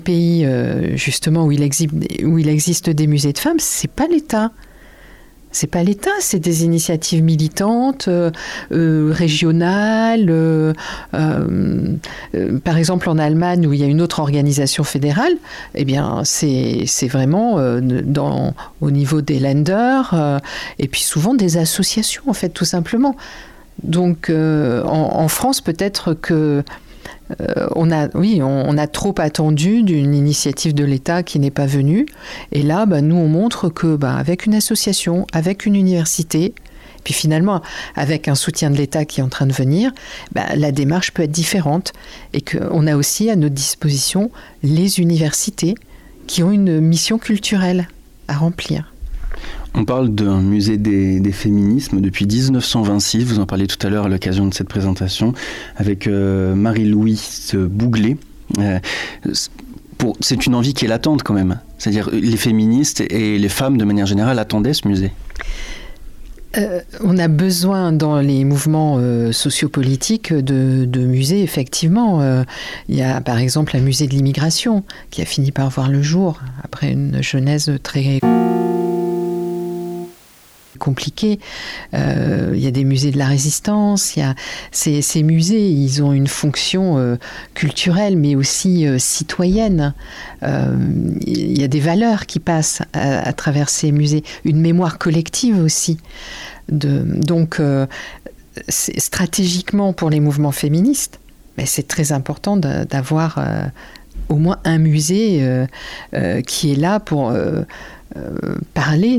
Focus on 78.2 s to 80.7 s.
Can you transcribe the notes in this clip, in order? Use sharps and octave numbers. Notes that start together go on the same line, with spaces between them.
F3 A#3 F#4